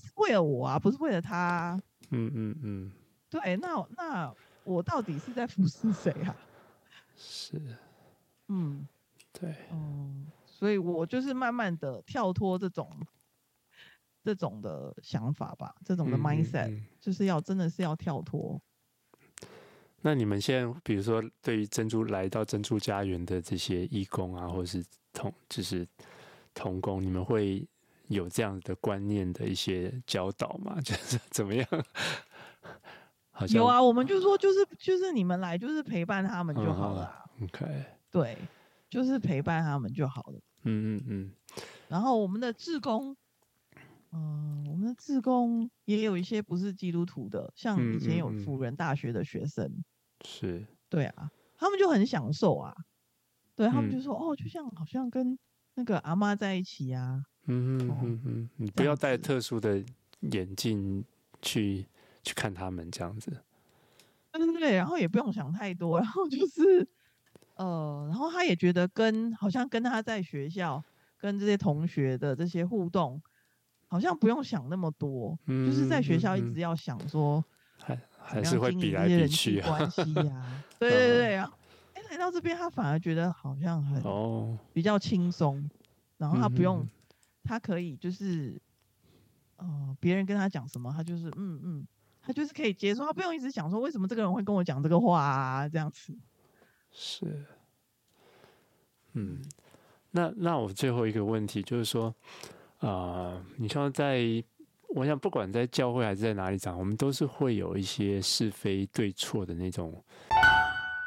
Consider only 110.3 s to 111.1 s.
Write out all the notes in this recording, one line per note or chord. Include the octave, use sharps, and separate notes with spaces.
A5
F#5
F#6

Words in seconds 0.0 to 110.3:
是为了我啊，不是为了他啊。嗯嗯嗯。对，那那我到底是在服侍谁啊？是。嗯，对。嗯，所以我就是慢慢的跳脱这种 这种的想法吧，这种的 mindset，嗯嗯，就是要真的是要跳脱。那你们现在，比如说，对于珍珠来到珍珠家园的这些义工啊，或者是同就是童工，你们会？有这样的观念的一些教导嘛？就是怎么样？好像有啊，我们就说，就是就是你们来，就是陪伴他们就好了啊。嗯。OK，对，就是陪伴他们就好了。嗯嗯嗯。然后我们的志工，嗯、呃，我们的志工也有一些不是基督徒的，像以前有辅仁大学的学生，嗯嗯嗯是，对啊，他们就很享受啊。对，他们就说，嗯、哦，就像好像跟那个阿妈在一起啊。嗯嗯嗯哼，你不要戴特殊的眼镜去去看他们这样子。对对对，然后也不用想太多，然后就是呃，然后他也觉得跟好像跟他在学校跟这些同学的这些互动，好像不用想那么多，嗯、就是在学校一直要想说，还还是会比来比去关系呀、啊。对对对，然后哎来到这边，他反而觉得好像很哦比较轻松，然后他不用。他可以就是，呃，别人跟他讲什么，他就是嗯嗯，他就是可以接受，他不用一直想说为什么这个人会跟我讲这个话啊，这样子。是，嗯，那那我最后一个问题就是说，啊、呃，你像在，我想不管在教会还是在哪里长，我们都是会有一些是非对错的那种